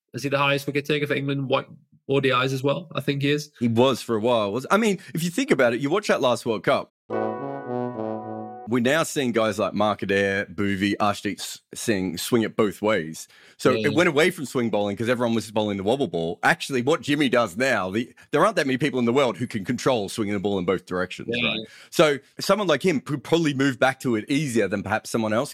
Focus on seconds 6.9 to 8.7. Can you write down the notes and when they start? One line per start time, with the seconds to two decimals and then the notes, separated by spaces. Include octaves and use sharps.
7.10 A2 B3 F#4 B4
7.39 C#3
7.67 B2
7.95 A2
8.24 A2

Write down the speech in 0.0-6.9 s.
is he the highest wicket taker for England? What ODIs as well. I think he is. He was for a while. Was I mean, if you think about it, you watch that last World Cup.